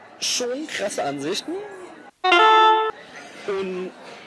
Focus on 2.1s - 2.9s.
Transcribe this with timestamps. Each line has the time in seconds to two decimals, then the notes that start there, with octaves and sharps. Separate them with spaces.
2.24 F#4
2.32 F4
2.39 A4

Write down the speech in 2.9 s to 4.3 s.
und